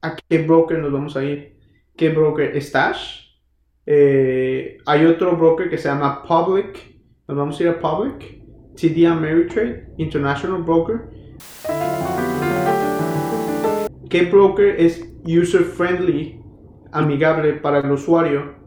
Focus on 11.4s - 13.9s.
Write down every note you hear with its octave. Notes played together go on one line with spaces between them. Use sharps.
D#5
D3 E4 E5
F#3 F4 F5
F4 F5
F2 F#4 F#5
B3 G4 G5
D3
F4 F5
F#3 F#5
A3 G4 G5
D4
E3
E3
A3
D4
G#3 A4 A5